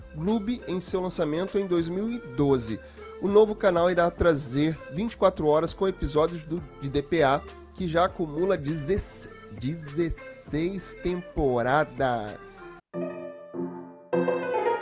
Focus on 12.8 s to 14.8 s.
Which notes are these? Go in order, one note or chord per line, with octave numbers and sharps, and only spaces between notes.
F2 C3 F3 D5
D#5
D5
F2 C3 F3
F2 C3 F3 C5
C5
B4
A4
G#4
A#4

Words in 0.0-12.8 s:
Gloob em seu lançamento em 2012. O novo canal irá trazer 24 horas com episódios do, de DPA, que já acumula 16, 16 temporadas.